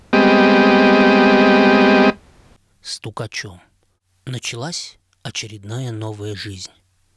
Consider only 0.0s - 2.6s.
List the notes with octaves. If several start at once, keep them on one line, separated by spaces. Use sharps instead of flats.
G3 G#3 B3 C4 G4 D#5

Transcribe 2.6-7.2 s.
стукачом. Началась очередная новая жизнь.